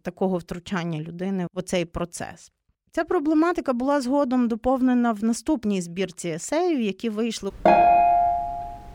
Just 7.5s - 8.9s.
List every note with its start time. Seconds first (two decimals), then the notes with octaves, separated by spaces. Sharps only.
7.65 F5 G#5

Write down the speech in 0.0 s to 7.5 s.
такого втручання людини в цей процес. Ця проблематика була згодом доповнена в наступній збірці есеїв, які вийшли